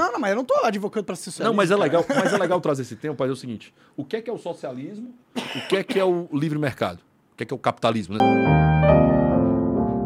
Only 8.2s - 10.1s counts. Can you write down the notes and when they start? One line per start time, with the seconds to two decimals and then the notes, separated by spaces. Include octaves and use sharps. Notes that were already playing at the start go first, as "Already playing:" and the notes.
Already playing: A2 G3 C4 G5
8.45 D#2 D#3 A#3
8.83 D5
8.88 C2 C3 F3 A#3 D#5
9.10 D5
9.31 A2 F3 C4
9.75 C2 A#2 G3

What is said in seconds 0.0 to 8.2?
Não, não, mas eu não tô advocando pra ser socialista. Não, mas é cara. legal, mas é legal trazer esse tema para dizer o seguinte: o que é que é o socialismo? O que é que é o livre mercado? O que é que é o capitalismo, né?